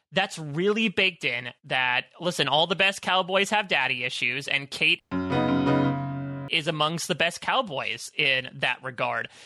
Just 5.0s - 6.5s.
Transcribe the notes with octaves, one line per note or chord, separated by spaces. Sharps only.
F#2
C#3 B3 D#4
F#2
C#3 B3 D#4
C#3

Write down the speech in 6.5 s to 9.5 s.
is amongst the best cowboys in that regard.